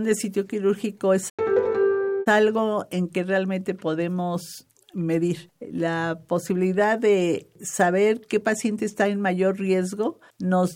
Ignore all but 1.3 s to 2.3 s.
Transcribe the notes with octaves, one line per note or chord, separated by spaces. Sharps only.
A4
G4
B4
A4
G4